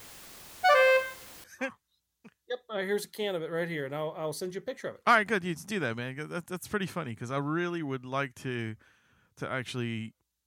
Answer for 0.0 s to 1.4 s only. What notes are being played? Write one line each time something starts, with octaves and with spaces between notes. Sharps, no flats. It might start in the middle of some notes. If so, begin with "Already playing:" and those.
F#5
D5
C5